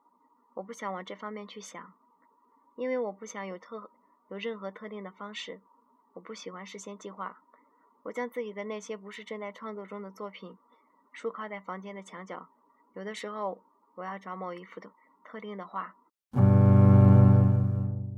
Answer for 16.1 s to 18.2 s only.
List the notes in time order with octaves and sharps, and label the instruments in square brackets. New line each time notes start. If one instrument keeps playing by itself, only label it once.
[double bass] G2 B2